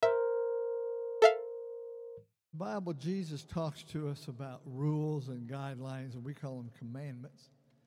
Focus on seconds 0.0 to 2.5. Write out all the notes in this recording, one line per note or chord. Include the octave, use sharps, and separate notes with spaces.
A#4 C5 E5
A4 E5 F5